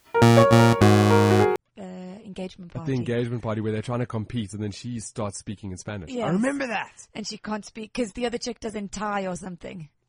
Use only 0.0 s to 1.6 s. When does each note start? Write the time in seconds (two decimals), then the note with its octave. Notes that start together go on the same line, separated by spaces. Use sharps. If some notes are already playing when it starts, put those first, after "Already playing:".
0.14 A#4
0.22 A#2
0.37 C#5
0.51 A#2
0.59 A#4
0.81 G#2 F#4
1.10 A#4
1.30 F#4
1.40 G#4